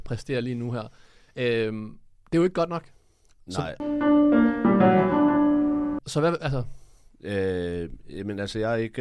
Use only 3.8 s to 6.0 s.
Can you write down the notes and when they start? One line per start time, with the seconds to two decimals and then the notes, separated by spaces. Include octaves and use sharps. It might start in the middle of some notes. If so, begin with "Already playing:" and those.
Already playing: D4
4.01 D4
4.32 A#3
4.65 G3
4.80 F#3
4.97 E3
5.12 D4
5.28 D4